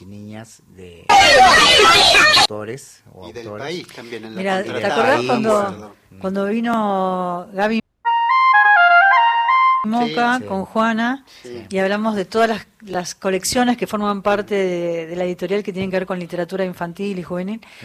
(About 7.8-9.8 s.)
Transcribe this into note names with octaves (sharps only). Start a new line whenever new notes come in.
A#5
C6
G#5
G#5
F5
F5
G5
C6
A#5
A#5
C6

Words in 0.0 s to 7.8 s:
y niñas de autores o y del país también en la Mira, ¿te acordás cuando, cuando vino Gaby